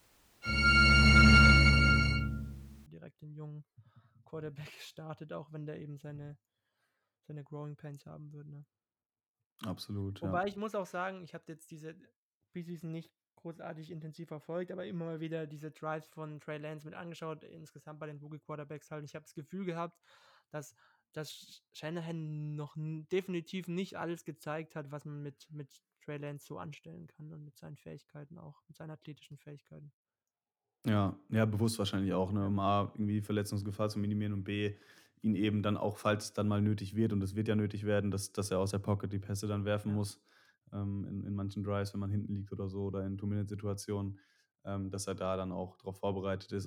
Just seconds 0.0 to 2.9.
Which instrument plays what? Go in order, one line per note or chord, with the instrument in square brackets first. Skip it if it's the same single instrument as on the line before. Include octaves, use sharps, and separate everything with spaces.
[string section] C#2 A2 F6 C#7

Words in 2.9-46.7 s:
direkt den jungen Quarterback startet, auch wenn der eben seine, seine Growing Pains haben würde. Ne? Absolut. Wobei ja. ich muss auch sagen, ich habe jetzt diese Preseason nicht großartig intensiv verfolgt, aber immer mal wieder diese Drives von Trey Lance mit angeschaut, insgesamt bei den Rookie Quarterbacks halt. Ich habe das Gefühl gehabt, dass, dass Shanahan noch definitiv nicht alles gezeigt hat, was man mit, mit Trey Lance so anstellen kann und mit seinen Fähigkeiten auch, mit seinen athletischen Fähigkeiten. Ja, ja, bewusst wahrscheinlich auch, ne? Um A, irgendwie Verletzungsgefahr zu minimieren und B, ihn eben dann auch, falls es dann mal nötig wird, und es wird ja nötig werden, dass, dass er aus der Pocket die Pässe dann werfen ja. muss, ähm, in, in manchen Drives, wenn man hinten liegt oder so, oder in Two-Minute-Situationen, ähm, dass er da dann auch darauf vorbereitet ist.